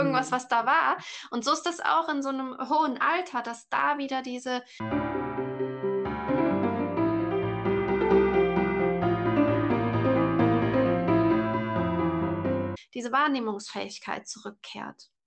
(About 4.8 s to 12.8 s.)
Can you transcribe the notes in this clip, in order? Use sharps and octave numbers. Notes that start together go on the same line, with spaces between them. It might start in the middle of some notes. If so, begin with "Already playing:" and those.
Already playing: A2
D2 D4
C3
C3
C3
G3
D2
D3 C4
E4
D4
G2
A#3
F3
D4
A1 E4
F3
G4
A1
C2 G4
C2 G4
A4
C2 G4
F3 G4
C2
F3
A1 F4
A2
D4
A1
A1 A#3
A1
C4
E3
A1 A#3
A1
C4
F3
A1 E4
A2
A2
F2
E3
G1
G1 C4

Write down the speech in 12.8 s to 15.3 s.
diese Wahrnehmungsfähigkeit zurückkehrt.